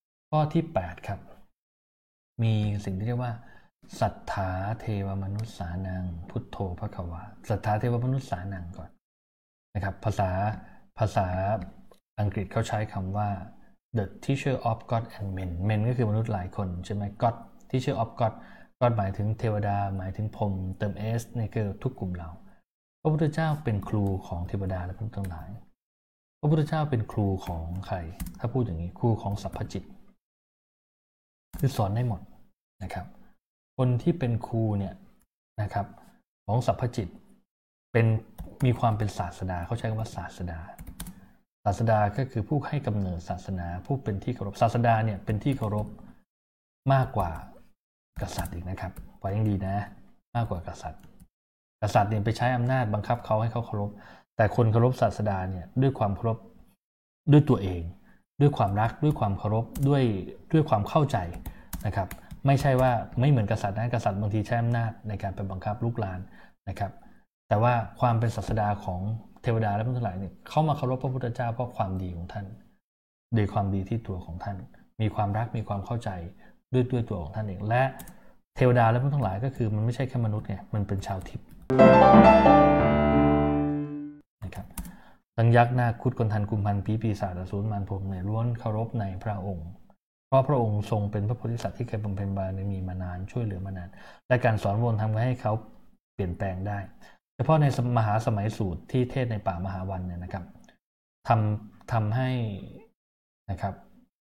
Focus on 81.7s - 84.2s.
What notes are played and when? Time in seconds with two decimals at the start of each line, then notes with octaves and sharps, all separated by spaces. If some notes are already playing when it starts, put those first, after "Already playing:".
Already playing: C3
81.79 C2 C5 E5
81.93 A5
82.01 D5 G5
82.13 C2
82.24 E5 A5
82.45 D3 D5 G5
82.79 D2
83.12 D3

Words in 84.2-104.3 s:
นะครับตั้งยักษ์นาคุดคนทันกุมพันปีปีศาจอสูรมารพรหมเนี่ยล้วนเคารพในพระองค์เพราะพระองค์ทรงเป็นพระโพธิสัตว์ที่เคยบำเพ็ญบารมีมานานช่วยเหลือมานานและการสอนวนทำให้เขาเปลี่ยนแปลงได้เฉพาะในมหาสมัยสูตรที่เทศในป่ามหาวันเนี่ยนะครับทำทำให้นะครับ